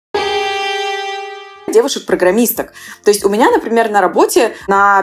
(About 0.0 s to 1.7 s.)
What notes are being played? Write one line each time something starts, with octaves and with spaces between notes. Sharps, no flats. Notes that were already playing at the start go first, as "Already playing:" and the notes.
G4 G#4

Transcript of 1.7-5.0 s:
девушек-программисток. То есть у меня, например, на работе на